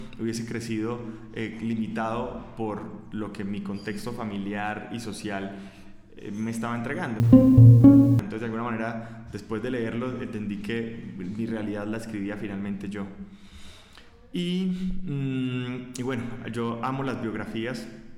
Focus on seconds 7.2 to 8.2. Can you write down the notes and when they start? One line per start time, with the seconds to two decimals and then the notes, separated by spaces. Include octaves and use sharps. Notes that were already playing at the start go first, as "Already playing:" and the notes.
Already playing: A#2
7.33 C4
7.57 A#2
7.84 C#4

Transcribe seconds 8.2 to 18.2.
Entonces, de alguna manera, después de leerlo, entendí que mi realidad la escribía finalmente yo. Y, mm, y, bueno, yo amo las biografías.